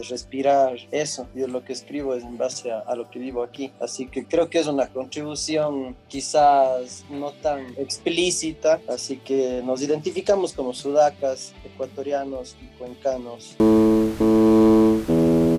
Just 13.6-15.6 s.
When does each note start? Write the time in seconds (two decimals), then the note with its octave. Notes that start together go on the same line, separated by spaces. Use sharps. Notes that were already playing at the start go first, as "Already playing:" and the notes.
Already playing: A2
14.20 A2
15.08 E2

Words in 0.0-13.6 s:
respirar eso. Yo lo que escribo es en base a, a lo que vivo aquí, así que creo que es una contribución quizás no tan explícita así que nos identificamos como sudacas, ecuatorianos y cuencanos.